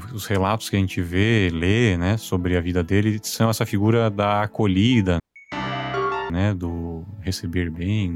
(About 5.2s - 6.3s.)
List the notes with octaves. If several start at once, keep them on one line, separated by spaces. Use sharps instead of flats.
C#7
C2 D4 A5 B6
F5
G4 C#6 F6
A5 A#5